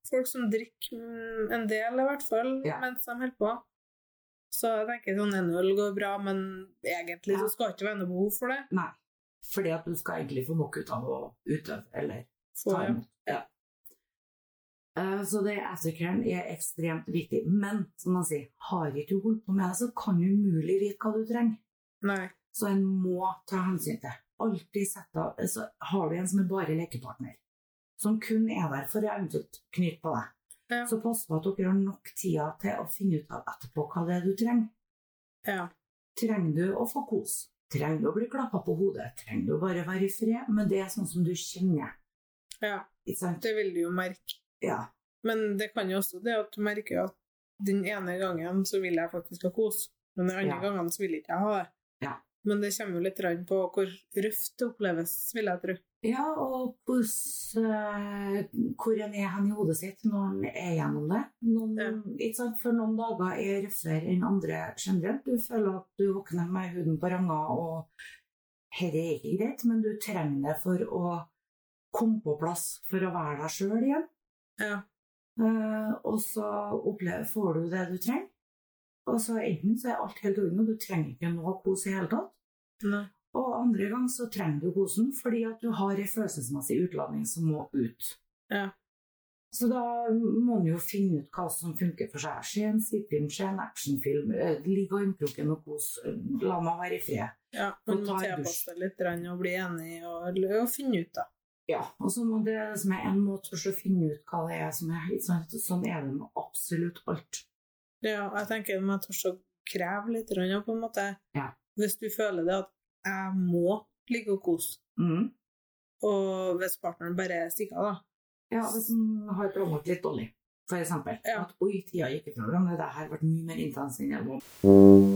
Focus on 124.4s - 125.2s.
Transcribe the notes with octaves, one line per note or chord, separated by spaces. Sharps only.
G2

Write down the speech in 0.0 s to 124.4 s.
Folk som drikker en del, i hvert fall, Ja. mens de holder på. Så jeg tenker sånn en øl går bra, men egentlig Ja. så skal det ikke være noe behov for det. Nei. Fordi at du skal egentlig få nok ut av å utøve eller ta imot. Ja. Eh, Så det aftercaren er ekstremt viktig. Men som man sier, har ikke du holdt på med det, så kan du umulig vite hva du trenger. Nei. Så en må ta hensyn til. Alltid sette av Så har du en som er bare lekepartner, som kun er der for å eventuelt knyte på deg, Ja. så pass på at dere har nok tida til å finne ut av etterpå hva det er du trenger. Ja. Trenger du å få kos? Trenger du å bli klappa på hodet? Trenger du å bare være i fred? Men det er sånn som du kjenner. ja. Det vil du jo merke. Ja. Men det kan jo også det at du merker at den ene gangen så vil jeg faktisk ha kos, men den andre Ja. gangen så vil ikke jeg ha det. Ja. Men det kommer jo litt rann på hvor røft det oppleves, vil jeg tro. Ja, og eh, hvor en er hen i hodet sitt når en er gjennom det. Noen, ikke sant? For noen dager er røffere enn andre generelt. Du føler at du våkner med huden på ranga, og dette er ikke greit, men du trenger det for å komme på plass for å være deg sjøl igjen. Ja. Uh, og så opplever, får du det du trenger. Og så enten så er alt helt ordentlig og du trenger ikke noe kos i hele tatt. Nei. Og andre gang så trenger du kosen fordi at du har en følelsesmessig utladning som må ut. Ja. Så da må en jo finne ut hva som funker for seg. Se en sitfilm, se en actionfilm, eh, ligge og innkrukken og kos. La meg være i fred. Ja, man må tilpasse seg litt og bli enig og, og finne ut, da. Ja, og så må det som er en måte å finne ut hva det er som er ikke? Sånn er det med absolutt alt. Ja, jeg tenker man tør å kreve litt, på en måte. Ja. Hvis du føler det at jeg må ligge og kose, Mm. og hvis partneren bare stikker av, da. Ja, hvis han har planlagt litt dårlig, for eksempel. Ja. At oi, tida gikk ifra hverandre, det her ble mye mer intenst enn jeg var